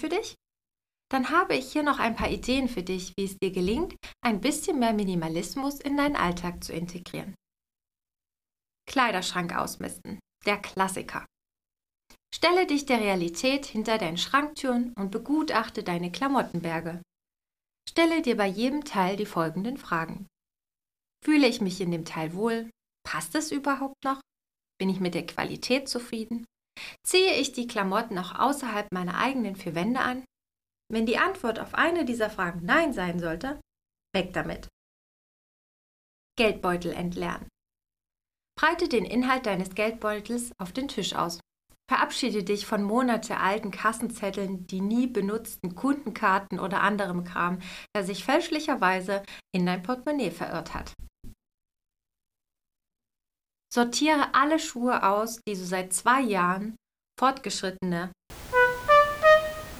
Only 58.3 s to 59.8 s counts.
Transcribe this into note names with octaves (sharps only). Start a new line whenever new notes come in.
B4
D5
D#5